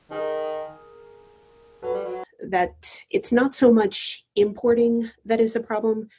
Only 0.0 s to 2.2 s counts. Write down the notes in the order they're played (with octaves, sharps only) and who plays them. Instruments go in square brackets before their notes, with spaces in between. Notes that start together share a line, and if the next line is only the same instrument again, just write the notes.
[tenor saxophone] D#3 [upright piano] G#4 A#4
[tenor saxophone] F#3 [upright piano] A4 B4
[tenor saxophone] G3
F#3